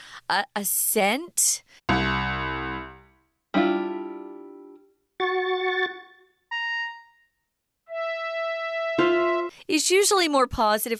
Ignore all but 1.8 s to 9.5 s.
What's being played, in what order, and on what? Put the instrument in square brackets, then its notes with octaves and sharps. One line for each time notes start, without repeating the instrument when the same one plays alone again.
[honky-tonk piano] C2
[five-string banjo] G3 D4 E4 F4
[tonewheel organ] F#4 C#6 A6
[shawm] A#5
[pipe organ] E5
[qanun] F4 C5 F5